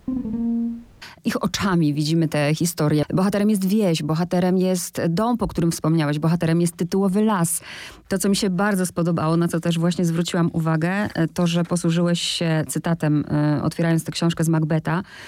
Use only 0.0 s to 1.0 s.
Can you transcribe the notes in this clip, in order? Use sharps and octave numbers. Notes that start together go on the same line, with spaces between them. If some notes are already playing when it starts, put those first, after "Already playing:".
C4
B3
A3
A#3